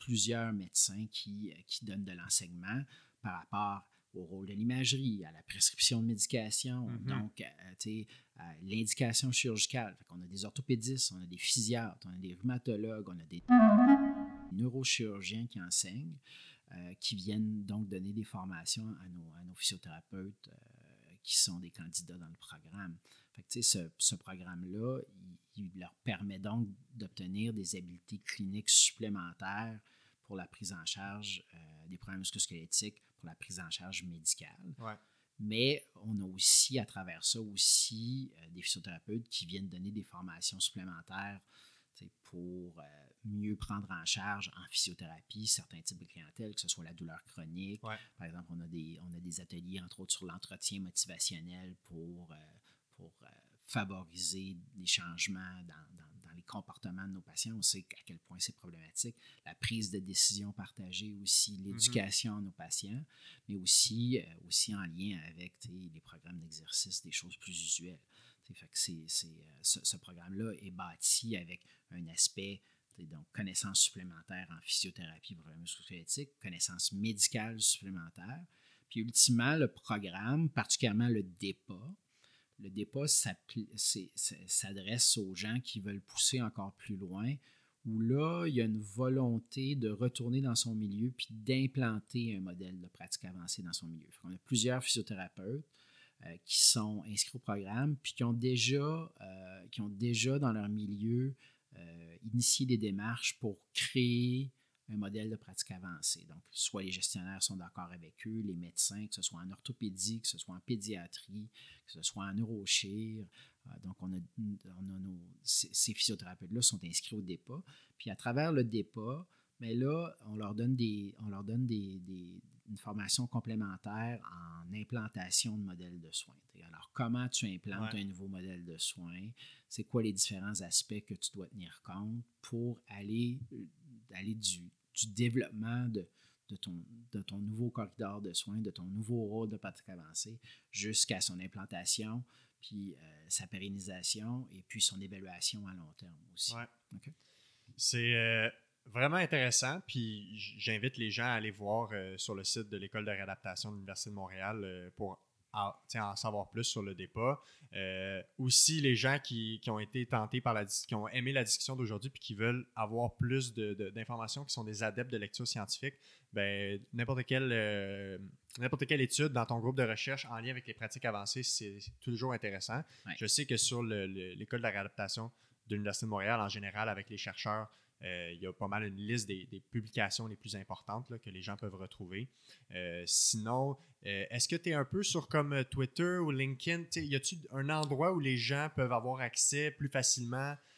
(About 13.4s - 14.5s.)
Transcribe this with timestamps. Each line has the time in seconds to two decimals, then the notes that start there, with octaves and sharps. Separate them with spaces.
13.50 B3
13.59 A3
13.68 G#3
13.78 B3
13.87 C#4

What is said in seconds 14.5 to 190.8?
neurochirurgiens qui enseignent, euh, qui viennent donc donner des formations à nos, à nos physiothérapeutes euh, qui sont des candidats dans le programme. Fait ce, ce programme-là, il, leur permet donc d'obtenir des habiletés cliniques supplémentaires pour la prise en charge euh, des problèmes musculosquelettiques, pour la prise en charge médicale. Mais on a aussi, à travers ça, aussi euh, des physiothérapeutes qui viennent donner des formations supplémentaires pour euh, mieux prendre en charge en physiothérapie certains types de clientèle, que ce soit la douleur chronique. Par exemple, on a, des, on a des ateliers, entre autres, sur l'entretien motivationnel pour, pour favoriser des changements dans, les comportements de nos patients. On sait à quel point c'est problématique. La prise de décision partagée aussi, l'éducation de nos patients, mais aussi, euh, aussi en lien avec les programmes d'exercice, des choses plus usuelles. Fait que c'est, euh, ce, programme-là est bâti avec un aspect donc connaissances supplémentaires en physiothérapie pour la musculosquelettique, connaissances médicales supplémentaires. Puis ultimement, le programme, particulièrement le DEPA, le dépôt s'adresse aux gens qui veulent pousser encore plus loin, où là, il y a une volonté de retourner dans son milieu puis d'implanter un modèle de pratique avancée dans son milieu. On a plusieurs physiothérapeutes euh, qui sont inscrits au programme puis qui ont déjà, euh, dans leur milieu euh, initié des démarches pour créer un modèle de pratique avancée. Donc, soit les gestionnaires sont d'accord avec eux, les médecins, que ce soit en orthopédie, que ce soit en pédiatrie, que ce soit en neurochir. Euh, donc, on a, nos, ces, physiothérapeutes-là sont inscrits au DEPA. Puis, à travers le DEPA, mais là, on leur donne, des, on leur donne des, une formation complémentaire en implantation de modèles de soins. Alors, comment tu implantes un nouveau modèle de soins? C'est quoi les différents aspects que tu dois tenir compte pour aller, euh, aller du, du développement de, de, ton, de ton nouveau corridor de soins, de ton nouveau rôle de pratique avancée, jusqu'à son implantation, puis euh, sa pérennisation et puis son évaluation à long terme aussi. C'est euh, vraiment intéressant, puis j'invite les gens à aller voir euh, sur le site de l'École de réadaptation de l'Université de Montréal pour en savoir plus sur le dépôt. Euh, aussi, les gens qui, ont été tentés par la qui ont aimé la discussion d'aujourd'hui puis qui veulent avoir plus d'informations, qui sont des adeptes de lecture scientifique, ben, n'importe quelle, euh, n'importe quelle étude dans ton groupe de recherche en lien avec les pratiques avancées, c'est toujours intéressant. Je sais que sur l'école de réadaptation de l'Université de Montréal, en général, avec les chercheurs, euh, il y a pas mal une liste des, publications les plus importantes que les gens peuvent retrouver. Euh, sinon, euh, est-ce que tu es un peu sur comme Twitter ou LinkedIn? y a-t-il un endroit où les gens peuvent avoir accès plus facilement